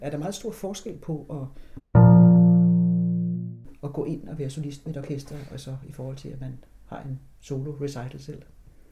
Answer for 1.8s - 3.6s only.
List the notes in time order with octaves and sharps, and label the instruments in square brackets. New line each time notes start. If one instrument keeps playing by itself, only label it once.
[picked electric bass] A#2 F3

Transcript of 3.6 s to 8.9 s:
at gå ind og være solist med et orkester, og så i forhold til, at man har en solo recital selv?